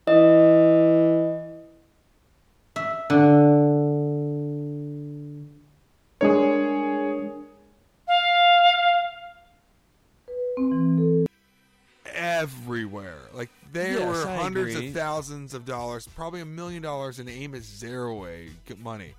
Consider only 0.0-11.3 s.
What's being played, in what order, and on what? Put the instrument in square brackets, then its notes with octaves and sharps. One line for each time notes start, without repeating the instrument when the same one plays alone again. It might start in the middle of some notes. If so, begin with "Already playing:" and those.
[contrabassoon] E3 [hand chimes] D#5
[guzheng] E5
D3
[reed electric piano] G#3 D4 A#4 [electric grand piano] G#4 C#5
[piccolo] F5
[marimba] B4
C4
E3
A4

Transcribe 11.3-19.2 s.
Everywhere, like there Yes, were I hundreds of thousands of dollars, probably a million dollars in Amos Zereoué money.